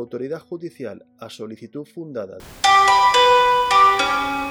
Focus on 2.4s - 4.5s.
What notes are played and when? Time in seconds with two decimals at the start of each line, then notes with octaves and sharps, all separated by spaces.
2.64 G4
2.88 B5
3.14 B4
3.71 G4
3.99 C#4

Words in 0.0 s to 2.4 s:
autoridad judicial, a solicitud fundada